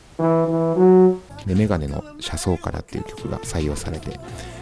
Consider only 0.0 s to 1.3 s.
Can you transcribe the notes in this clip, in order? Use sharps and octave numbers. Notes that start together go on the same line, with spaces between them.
E3
E3
F#3